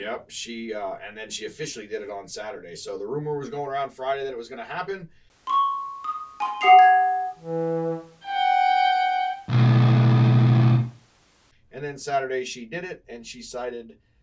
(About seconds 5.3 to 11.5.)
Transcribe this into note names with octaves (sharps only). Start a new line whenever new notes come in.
C6 C#6
D#6
G#5 C6
G4 F#5 D#6 C7 F7
G#6
E3
F#5 G5
B1 A2